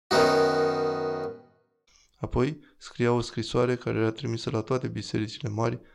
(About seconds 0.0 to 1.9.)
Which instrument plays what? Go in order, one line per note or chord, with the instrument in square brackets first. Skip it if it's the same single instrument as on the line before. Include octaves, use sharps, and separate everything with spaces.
[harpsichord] F#2 D#3 B3 D#4 F#4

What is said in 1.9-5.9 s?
Apoi scria o scrisoare care era trimisă la toate bisericile mari,